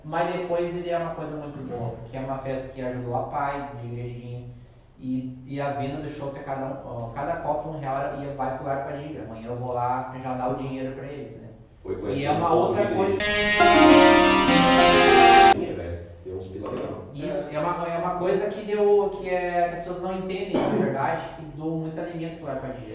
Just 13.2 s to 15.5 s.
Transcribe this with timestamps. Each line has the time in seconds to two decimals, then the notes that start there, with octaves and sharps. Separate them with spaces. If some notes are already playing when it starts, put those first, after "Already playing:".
Already playing: G#3
13.60 F4
13.74 D#4
13.83 C#4
13.89 G3 D#4
14.48 F3 C4
14.78 F3 F4
14.92 C4 G#4
15.08 A#3 G4
15.19 F4
15.30 C4 G4
15.38 A#3